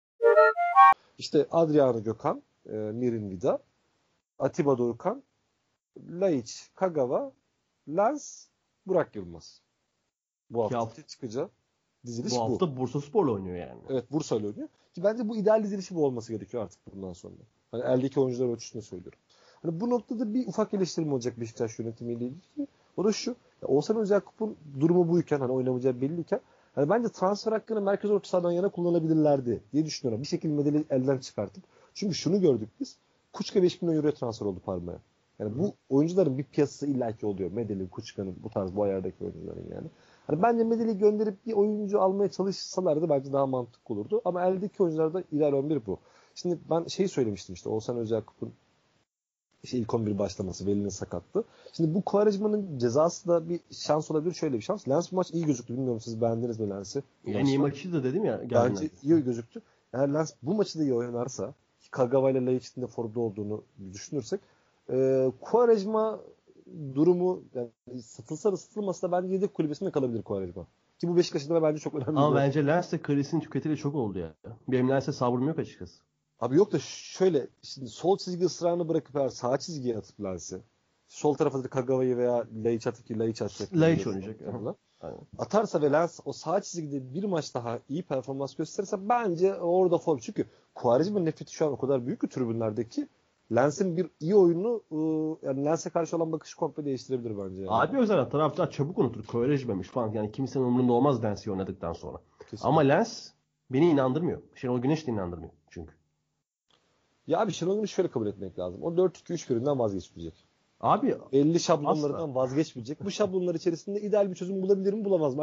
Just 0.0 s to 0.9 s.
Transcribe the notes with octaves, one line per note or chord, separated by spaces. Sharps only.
G#4 A#4 D5
A4 D#5 E6 F6
F5
G5 A#5 C#6